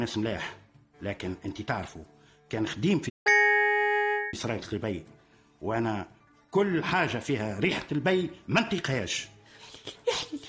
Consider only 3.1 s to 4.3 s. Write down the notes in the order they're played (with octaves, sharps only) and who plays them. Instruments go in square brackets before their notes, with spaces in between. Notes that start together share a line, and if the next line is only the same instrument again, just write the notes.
[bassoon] G#4 [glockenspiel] G#6 A#6 C#7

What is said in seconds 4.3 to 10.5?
سراية البي وأنا كل حاجة فيها ريحة البي ما نطيقهاش.